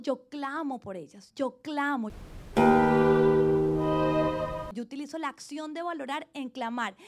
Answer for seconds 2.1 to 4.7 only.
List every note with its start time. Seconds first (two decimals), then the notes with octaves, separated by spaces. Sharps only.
2.57 D#2 G4 B4
3.79 C5 D#5 B5